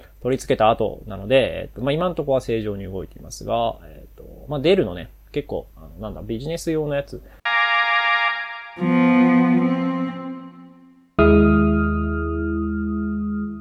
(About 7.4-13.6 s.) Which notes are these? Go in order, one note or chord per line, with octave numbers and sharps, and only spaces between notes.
F5 G#5 A#5 D6
F3 B3
C4
D#2 G#3 E4 D#6 F6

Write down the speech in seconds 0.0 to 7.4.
取り付けた後なので、えっと、まあ、今のところは正常に動いていますが、えっと、まあ、デルのね、結構、あのなんだ、ビジネス用のやつ、